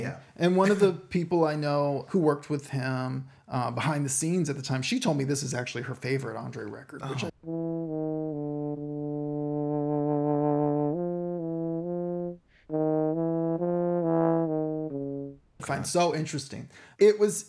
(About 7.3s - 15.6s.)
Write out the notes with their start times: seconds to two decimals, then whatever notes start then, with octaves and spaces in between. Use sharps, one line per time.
7.45 E3
7.88 D#3
8.33 D3
8.77 D3
10.95 F3
11.39 E3
11.84 F3
12.71 D#3
13.15 E3
13.59 F3
14.03 E3
14.47 D#3
14.90 C#3